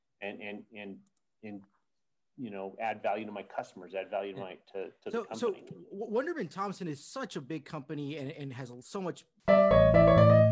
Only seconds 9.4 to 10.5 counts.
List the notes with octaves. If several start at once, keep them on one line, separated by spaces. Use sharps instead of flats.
G3 D5 E5
A1 C#5 D#5
E3 D5 E5
C#5
A2 D5
D#5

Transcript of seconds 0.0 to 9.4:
and and and and you know add value to my customers add value to my to, to so, the company so wunderman thompson is such a big company and, and has so much